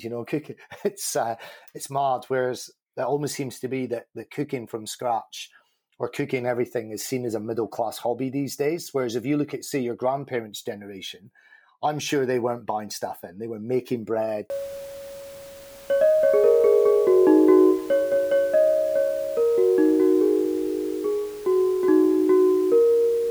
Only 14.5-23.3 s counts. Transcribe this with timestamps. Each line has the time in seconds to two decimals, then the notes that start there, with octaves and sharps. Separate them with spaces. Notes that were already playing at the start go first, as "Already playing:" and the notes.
Already playing: C#5
15.90 C#5
16.01 D#5
16.23 C#5
16.33 G#4
16.44 A#4
16.64 G#4
16.85 G#4
17.07 F#4
17.27 D#4
17.48 F#4
17.90 C#5
18.12 C#5
18.31 C#5
18.54 D#5
18.95 C#5
19.37 A#4
19.58 F#4
19.78 D#4
20.00 F#4
20.21 G#4
21.04 G#4
21.46 F#4
21.83 F#4
21.88 D#4
22.29 F#4
22.72 A#4